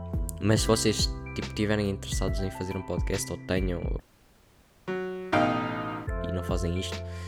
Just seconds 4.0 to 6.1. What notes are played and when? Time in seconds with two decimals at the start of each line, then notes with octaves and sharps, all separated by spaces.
4.88 F#3
5.32 A1 B2 D#4 D#5 F5 G5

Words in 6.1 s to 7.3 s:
e não fazem isto,